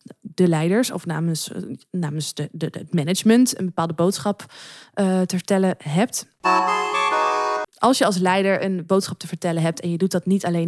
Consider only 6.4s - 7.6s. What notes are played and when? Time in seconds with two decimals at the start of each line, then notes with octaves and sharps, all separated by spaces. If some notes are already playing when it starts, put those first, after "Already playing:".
6.45 F#3 E4 F#4 A5
6.68 G#4 C6
6.94 C#5 A5 C#6 D6
7.11 D#4 F#4 G#4 B4